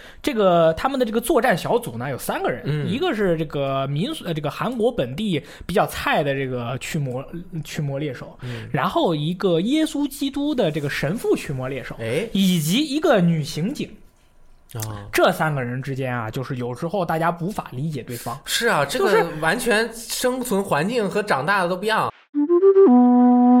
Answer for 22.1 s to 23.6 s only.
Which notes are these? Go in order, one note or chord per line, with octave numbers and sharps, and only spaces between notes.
D4
F4
G4
G4
B3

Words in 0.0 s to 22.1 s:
这个他们的这个作战小组呢有三个人，嗯一个是这个民俗呃这个韩国本地比较菜的这个驱魔驱魔猎手，嗯然后一个耶稣基督的这个神父驱魔猎手，哎以及一个女刑警。啊，这三个人之间啊，就是有时候大家无法理解对方。是啊，这就是个完全生存环境和长大的都不一样。